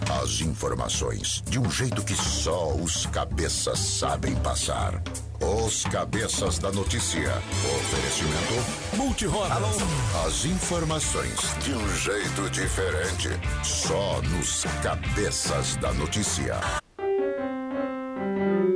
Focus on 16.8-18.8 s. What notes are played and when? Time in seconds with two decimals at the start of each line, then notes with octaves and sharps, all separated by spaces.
16.99 G4
17.18 C#4
17.38 C4
17.71 C#4
17.77 C4
18.16 G3
18.36 G3
18.46 F3
18.56 F#3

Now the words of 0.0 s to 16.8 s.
as informações de um jeito que só os cabeças sabem passar. Os cabeças da notícia. Oferecimento Multirodas. As informações de um jeito diferente. Só nos cabeças da notícia.